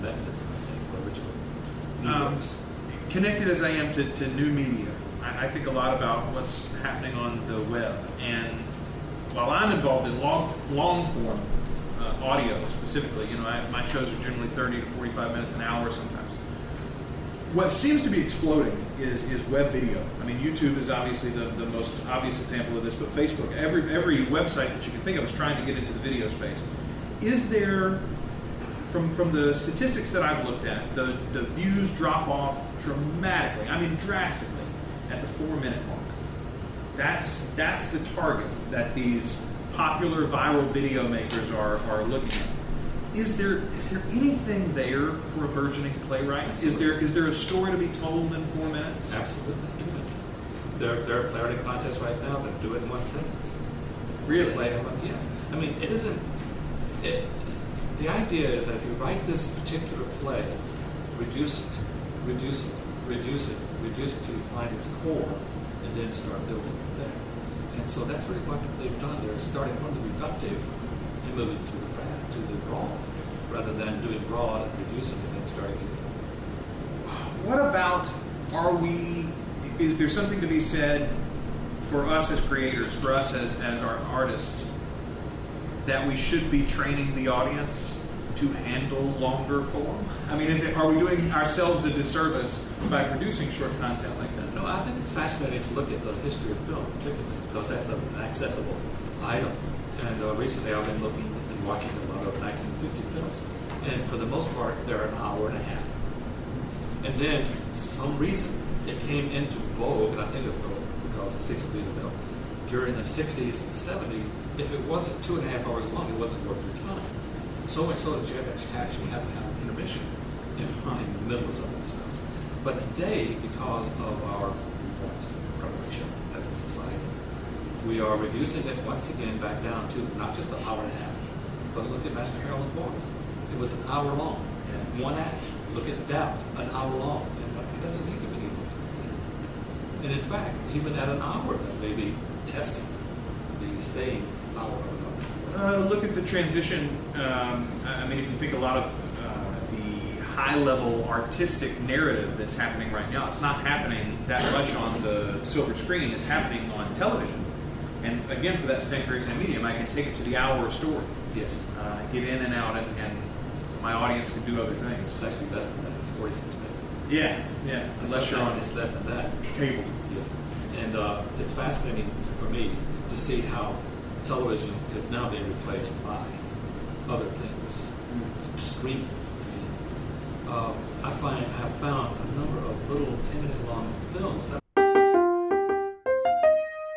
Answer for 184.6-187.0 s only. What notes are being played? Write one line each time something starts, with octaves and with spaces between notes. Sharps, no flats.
G4
G4
F4
G4
G4
C5
F5
D#5